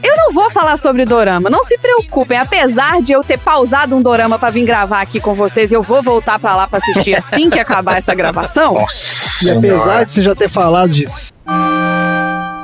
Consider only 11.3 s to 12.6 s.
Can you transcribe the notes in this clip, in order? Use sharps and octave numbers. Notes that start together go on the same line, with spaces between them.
F3 D#4 G5 D6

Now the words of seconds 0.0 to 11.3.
Eu não vou falar sobre dorama, não se preocupem. Apesar de eu ter pausado um dorama pra vir gravar aqui com vocês, eu vou voltar pra lá pra assistir assim que acabar essa gravação. E apesar de você já ter falado de